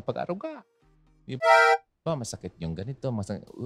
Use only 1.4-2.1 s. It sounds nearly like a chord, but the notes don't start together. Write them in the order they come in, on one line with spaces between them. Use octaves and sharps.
E5 A#4 G5